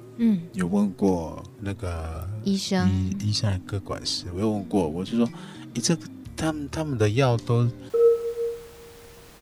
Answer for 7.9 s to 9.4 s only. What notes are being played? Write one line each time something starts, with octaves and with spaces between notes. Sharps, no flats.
A#4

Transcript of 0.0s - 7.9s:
嗯，有问过那个医生，医医生个管师，我有问过，我就说，你这个他们他们的药都